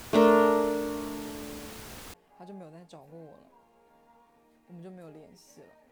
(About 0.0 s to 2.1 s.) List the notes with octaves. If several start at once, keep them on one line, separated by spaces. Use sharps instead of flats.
A3 D4 A#4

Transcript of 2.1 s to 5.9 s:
他就没有再找过我了，我们就没有联系了。